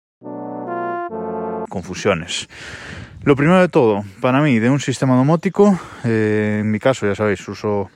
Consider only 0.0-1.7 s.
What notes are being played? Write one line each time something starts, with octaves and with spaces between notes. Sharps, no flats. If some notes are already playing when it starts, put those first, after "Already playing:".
B2 F#3 A3 D4
F4
F#2 F3 A3